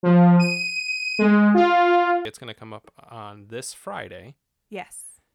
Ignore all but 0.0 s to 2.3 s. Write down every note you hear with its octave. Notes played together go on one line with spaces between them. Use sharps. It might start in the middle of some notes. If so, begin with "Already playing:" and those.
F3
D#7
G#3
F4